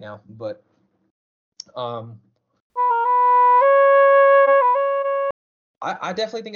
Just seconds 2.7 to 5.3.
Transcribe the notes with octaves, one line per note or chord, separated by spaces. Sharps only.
B4
A#4
B4
C#5
C#5
B4
C#5
C#5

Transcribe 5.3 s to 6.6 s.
I, I definitely think